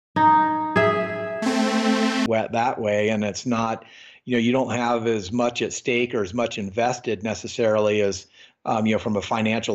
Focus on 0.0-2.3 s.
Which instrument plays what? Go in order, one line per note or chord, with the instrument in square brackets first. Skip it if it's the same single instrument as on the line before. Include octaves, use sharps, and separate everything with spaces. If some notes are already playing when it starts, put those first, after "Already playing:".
[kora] D#4
G#4 E5
[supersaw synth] A3 C4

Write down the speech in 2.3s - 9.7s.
wet that way. And it's not you know you don't have as much at stake or as much invested necessarily as um, you know, from a financial